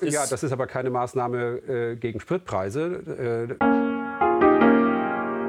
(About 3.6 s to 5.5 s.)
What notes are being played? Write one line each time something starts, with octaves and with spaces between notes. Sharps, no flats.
A#3 C#4
F4 G#4
D#4 G4
A#3 C#4